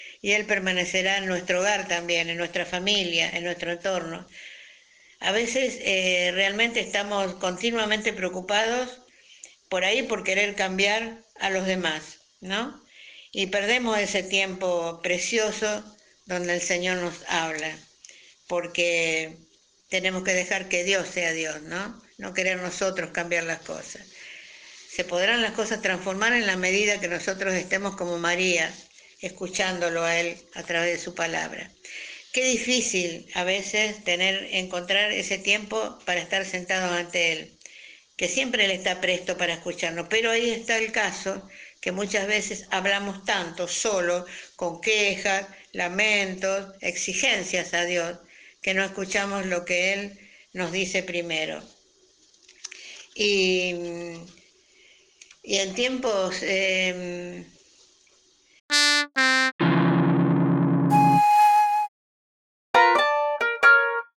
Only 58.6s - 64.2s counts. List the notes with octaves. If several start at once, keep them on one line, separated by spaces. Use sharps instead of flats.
D4
C4
C#3 E3 F3
G#5
F4 A#4 B4 A#5
D5 A5
A#4
A#4 C#5 F6